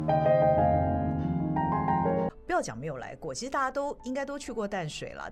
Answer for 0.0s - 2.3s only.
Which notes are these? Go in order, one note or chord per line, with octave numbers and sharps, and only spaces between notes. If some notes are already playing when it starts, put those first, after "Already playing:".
Already playing: D#2
C#3 D#5 G5
D#2 C5 D#5
F1 D#5 G5
F1 F5 G#5
F1
D#2
D#3
F2
D#3
F2 G5 A#5
G#3 G#5 C6
F2 G5 A#5
G#3 A#4 C#5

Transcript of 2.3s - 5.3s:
不要讲没有来过，其实大家都应该都去过淡水了。